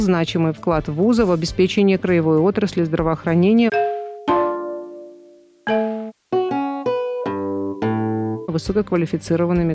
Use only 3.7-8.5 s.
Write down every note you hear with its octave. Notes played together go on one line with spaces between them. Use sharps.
G#4 F5
D4 F4 D5 A5 C6
A3 A4 E5
F#4
C#4
B4
G2
A2